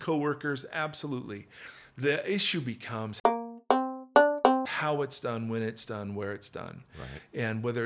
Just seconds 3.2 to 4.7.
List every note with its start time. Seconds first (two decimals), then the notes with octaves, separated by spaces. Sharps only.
3.25 A#3
3.70 C4
4.16 D4
4.45 C4